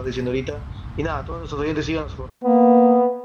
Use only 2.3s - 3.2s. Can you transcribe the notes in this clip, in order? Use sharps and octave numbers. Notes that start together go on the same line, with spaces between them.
A#3 B3